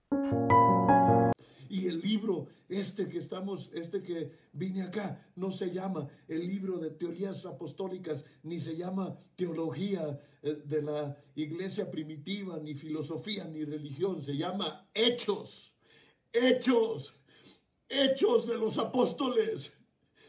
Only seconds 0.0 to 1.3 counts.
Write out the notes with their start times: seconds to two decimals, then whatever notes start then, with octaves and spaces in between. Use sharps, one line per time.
0.12 C#4
0.31 A#2
0.50 A#2 B5
0.68 F#3
0.88 C#4 G#5
1.08 A#2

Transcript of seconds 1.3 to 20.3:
Y el libro, este que estamos, este que vine acá, no se llama el libro de teorías apostólicas, ni se llama teología eh, de la iglesia primitiva, ni filosofía, ni religión, se llama hechos, hechos, hechos de los apóstoles,